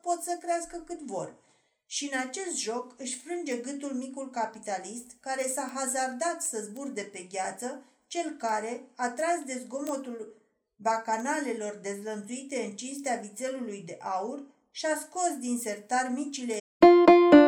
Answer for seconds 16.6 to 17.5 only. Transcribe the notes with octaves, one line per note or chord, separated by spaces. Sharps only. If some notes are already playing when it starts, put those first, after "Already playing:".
F4
F4
D4